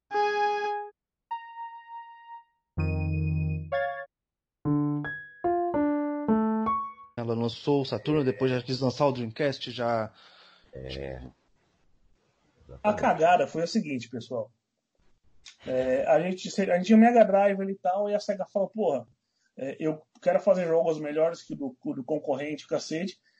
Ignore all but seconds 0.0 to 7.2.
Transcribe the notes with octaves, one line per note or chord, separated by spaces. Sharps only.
G#4 G#5
A#5
F2 D#3 D#7
C#5 F5 G#6 A6
D3
G#6
F4
D4
A3
C#6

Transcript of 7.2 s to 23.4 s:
Ela lançou o Saturno, depois já quis lançar o Dreamcast, já... A cagada foi a seguinte, pessoal. É, a, gente, a gente tinha o Mega Drive ali e tal, e a SEGA falou, porra, é, eu quero fazer jogos melhores que o do, o do concorrente, cacete.